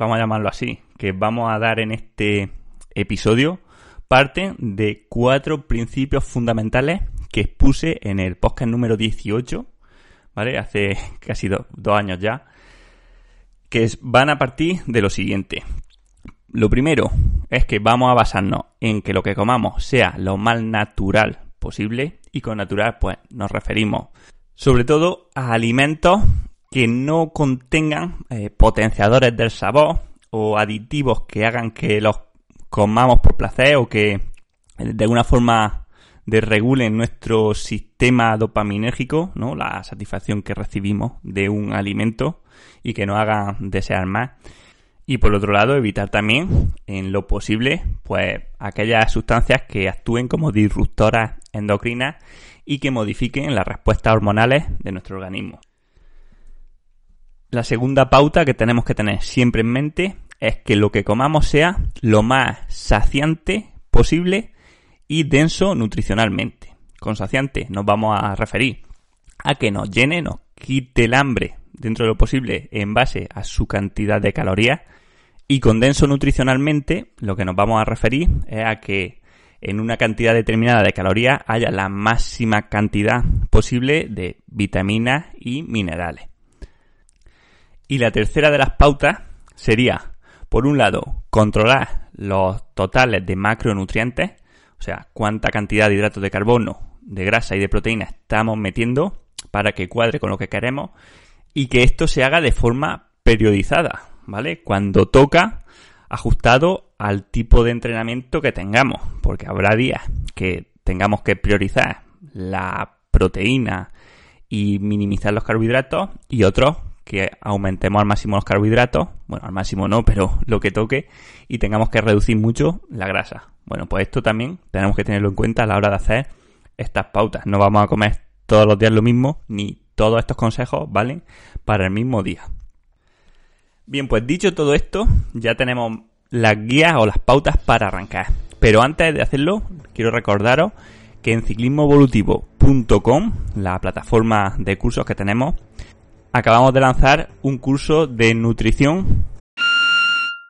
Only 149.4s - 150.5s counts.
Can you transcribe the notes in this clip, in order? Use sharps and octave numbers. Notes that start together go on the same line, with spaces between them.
F6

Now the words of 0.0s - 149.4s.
Vamos a llamarlo así, que vamos a dar en este episodio, parte de cuatro principios fundamentales que expuse en el podcast número 18, ¿vale? Hace casi dos años ya, que van a partir de lo siguiente. Lo primero es que vamos a basarnos en que lo que comamos sea lo más natural posible y con natural pues nos referimos sobre todo a alimentos que no contengan eh, potenciadores del sabor o aditivos que hagan que los comamos por placer o que eh, de alguna forma desregulen nuestro sistema dopaminérgico, ¿no? La satisfacción que recibimos de un alimento y que nos haga desear más. Y por otro lado, evitar también, en lo posible, pues aquellas sustancias que actúen como disruptoras endocrinas y que modifiquen las respuestas hormonales de nuestro organismo. La segunda pauta que tenemos que tener siempre en mente es que lo que comamos sea lo más saciante posible y denso nutricionalmente. Con saciante nos vamos a referir a que nos llene, nos quite el hambre dentro de lo posible en base a su cantidad de calorías. Y con denso nutricionalmente lo que nos vamos a referir es a que en una cantidad determinada de calorías haya la máxima cantidad posible de vitaminas y minerales. Y la tercera de las pautas sería por un lado, controlar los totales de macronutrientes, o sea, cuánta cantidad de hidratos de carbono, de grasa y de proteína estamos metiendo para que cuadre con lo que queremos y que esto se haga de forma periodizada, ¿vale? Cuando toca, ajustado al tipo de entrenamiento que tengamos, porque habrá días que tengamos que priorizar la proteína y minimizar los carbohidratos y otros que aumentemos al máximo los carbohidratos, bueno, al máximo no, pero lo que toque, y tengamos que reducir mucho la grasa. Bueno, pues esto también tenemos que tenerlo en cuenta a la hora de hacer estas pautas. No vamos a comer todos los días lo mismo, ni todos estos consejos valen para el mismo día. Bien, pues dicho todo esto, ya tenemos las guías o las pautas para arrancar. Pero antes de hacerlo, quiero recordaros que en ciclismoevolutivo.com, la plataforma de cursos que tenemos, acabamos de lanzar un curso de nutrición